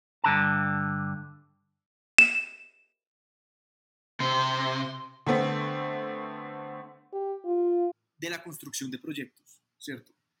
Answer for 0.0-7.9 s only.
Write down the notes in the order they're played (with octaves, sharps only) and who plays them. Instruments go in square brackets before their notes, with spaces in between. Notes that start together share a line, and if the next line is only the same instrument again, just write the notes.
[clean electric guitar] G2 D3 A5
[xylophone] E7
[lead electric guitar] C3 [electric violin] C6
[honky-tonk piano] D3 A3 B3 C4
[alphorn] G4
F4